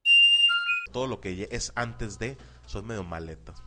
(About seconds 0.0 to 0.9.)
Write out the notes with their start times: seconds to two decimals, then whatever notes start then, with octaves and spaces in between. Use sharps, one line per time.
0.06 F7
0.49 F6
0.68 D#7